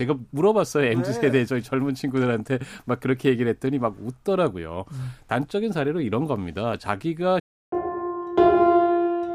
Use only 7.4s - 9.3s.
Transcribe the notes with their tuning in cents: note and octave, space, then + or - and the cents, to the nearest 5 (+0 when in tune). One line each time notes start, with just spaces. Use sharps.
F4 +0
F4 -20